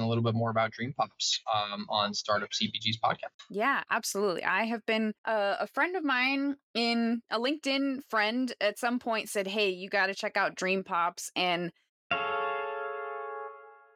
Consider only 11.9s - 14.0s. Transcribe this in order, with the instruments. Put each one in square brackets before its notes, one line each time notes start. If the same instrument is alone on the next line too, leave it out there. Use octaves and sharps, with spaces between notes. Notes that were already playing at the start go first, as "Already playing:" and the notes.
[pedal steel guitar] G#4 A4 C#5 F5